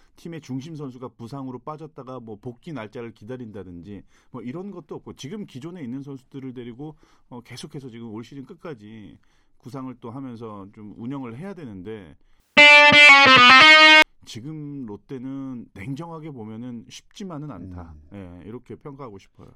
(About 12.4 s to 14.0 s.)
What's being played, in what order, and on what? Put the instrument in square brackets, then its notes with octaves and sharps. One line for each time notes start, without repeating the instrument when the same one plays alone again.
[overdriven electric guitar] D4
D4
C#4
C4
B3
C4
D#4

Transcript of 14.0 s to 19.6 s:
지금 롯데는 냉정하게 보면은 쉽지만은 않다. 예, 이렇게 평가하고 싶어요.